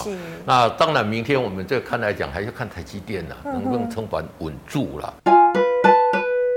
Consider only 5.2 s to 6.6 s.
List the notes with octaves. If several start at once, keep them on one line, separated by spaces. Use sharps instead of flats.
F4 G#5
B4
B4 A5
B4